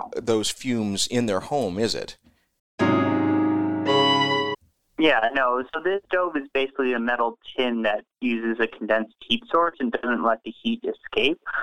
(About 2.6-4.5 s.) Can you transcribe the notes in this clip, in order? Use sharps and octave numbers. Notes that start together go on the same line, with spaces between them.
G#2 C3 F#3 C#4 G#4 F5
C#3 B5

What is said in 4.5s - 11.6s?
Yeah, no. So this stove is basically a metal tin that uses a condensed heat source and doesn't let the heat escape.